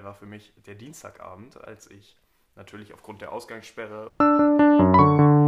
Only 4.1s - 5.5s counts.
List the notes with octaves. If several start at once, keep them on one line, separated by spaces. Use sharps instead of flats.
D4 E6
D4
D4
F#2
B5
D3 C#6
D3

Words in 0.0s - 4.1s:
war für mich der Dienstagabend, als ich natürlich aufgrund der Ausgangssperre